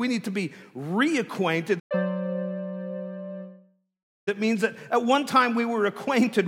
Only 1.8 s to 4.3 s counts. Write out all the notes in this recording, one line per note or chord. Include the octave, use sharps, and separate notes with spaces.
F#3 C5 D5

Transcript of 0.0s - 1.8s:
we need to be reacquainted,